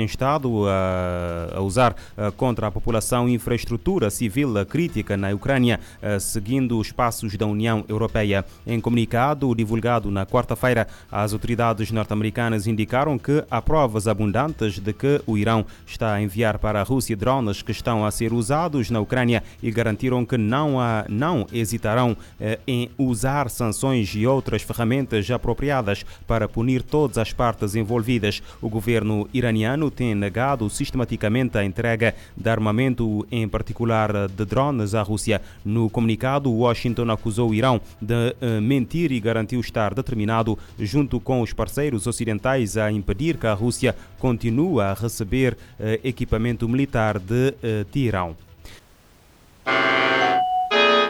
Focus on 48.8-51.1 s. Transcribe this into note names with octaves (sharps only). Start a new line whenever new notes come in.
F#2 A2 C3
F#5
F2 A3 A#3 G#4 D5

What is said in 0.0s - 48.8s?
estado a, usar contra a população e infraestrutura civil crítica na na Ucrânia, eh, seguindo os passos da União Europeia. Em comunicado divulgado na quarta-feira, as autoridades norte-americanas indicaram que há provas abundantes de que o Irão está a enviar para a Rússia drones que estão a ser usados na Ucrânia e garantiram que não, há, não hesitarão eh, em usar sanções e outras ferramentas apropriadas para punir todas as partes envolvidas. O governo iraniano tem negado sistematicamente a entrega de armamento, em particular de drones, à Rússia Rússia. No comunicado, Washington acusou o Irão de uh, mentir e garantiu estar determinado, junto com os parceiros ocidentais, a impedir que a Rússia continue a receber uh, equipamento militar de uh, Teherão